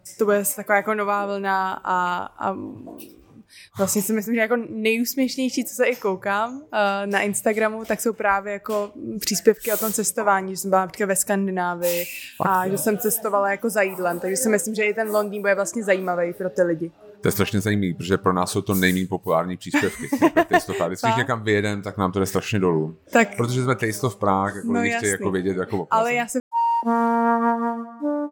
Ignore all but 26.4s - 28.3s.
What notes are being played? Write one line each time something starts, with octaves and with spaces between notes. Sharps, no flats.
A#5
A#3
D4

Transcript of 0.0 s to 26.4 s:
to bude taková jako nová vlna a, a vlastně si myslím, že jako nejúsměšnější, co se i koukám uh, na Instagramu, tak jsou právě jako příspěvky o tom cestování, že jsem byla například ve Skandinávii a že jsem cestovala jako za jídlem, takže si myslím, že i ten Londýn bude vlastně zajímavý pro ty lidi. To je strašně zajímavé, protože pro nás jsou to nejméně populární příspěvky. Taste Když někam vyjedem, tak nám to jde strašně dolů. Tak. Protože jsme Taste of Prague, jako no, lidi chtějí jako vědět, jako Ale já se